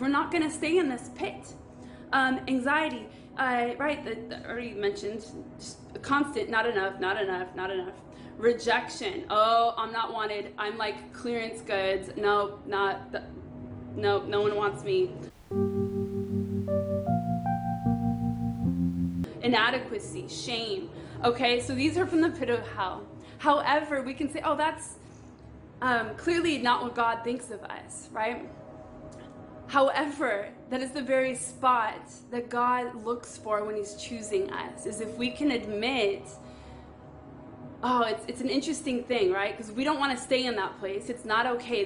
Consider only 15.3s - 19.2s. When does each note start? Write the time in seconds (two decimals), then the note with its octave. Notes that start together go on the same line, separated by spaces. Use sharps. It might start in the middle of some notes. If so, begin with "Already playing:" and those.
15.51 G2 G3 A#3 G4
16.29 G2 G3 A#3
16.68 D5
17.07 C2 A#2 F3 A#3 F5
17.46 G5
17.85 C2 A#2 F3 A#3
18.63 F2 F3 C4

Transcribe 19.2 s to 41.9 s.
Inadequacy, shame. Okay, so these are from the pit of hell. However, we can say, oh, that's um, clearly not what God thinks of us, right? However, that is the very spot that God looks for when He's choosing us, is if we can admit, oh, it's, it's an interesting thing, right? Because we don't want to stay in that place. It's not okay.